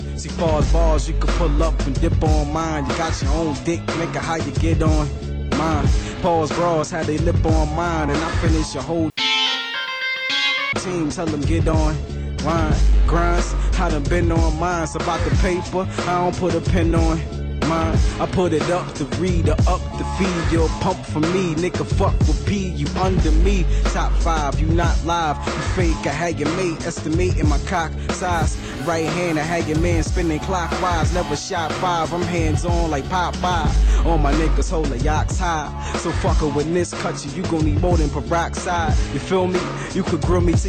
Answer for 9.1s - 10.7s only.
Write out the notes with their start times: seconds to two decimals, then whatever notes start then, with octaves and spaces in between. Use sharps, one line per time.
9.19 C4 A4
9.46 A#4
9.74 C5
9.88 C5
10.02 C5
10.17 C5
10.30 C#4 C5
10.58 C#5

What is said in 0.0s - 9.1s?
See far as balls you can pull up and dip on mine. You got your own dick, make it how you get on. Mine, pause bras, how they lip on mine, and I finish your whole